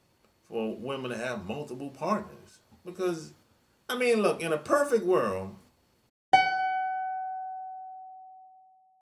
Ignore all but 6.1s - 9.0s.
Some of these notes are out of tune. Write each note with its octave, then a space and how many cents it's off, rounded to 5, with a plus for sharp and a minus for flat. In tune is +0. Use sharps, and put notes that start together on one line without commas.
F#5 +30